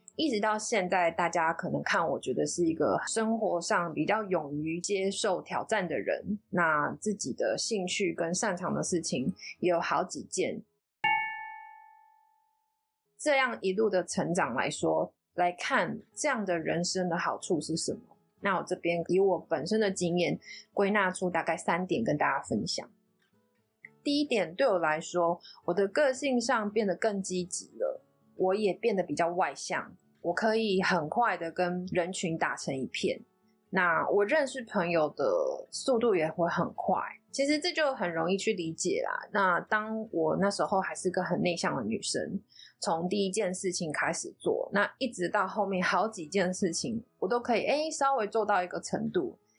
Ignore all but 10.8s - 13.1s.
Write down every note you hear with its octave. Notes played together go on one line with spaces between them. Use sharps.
G#5 A5 A6 C#7 F7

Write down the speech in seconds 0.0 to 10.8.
一直到现在，大家可能看我觉得是一个生活上比较勇于接受挑战的人，那自己的兴趣跟擅长的事情也有好几件，